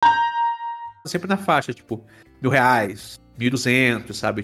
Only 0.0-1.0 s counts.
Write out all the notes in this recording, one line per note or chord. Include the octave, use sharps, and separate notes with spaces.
A#5 G6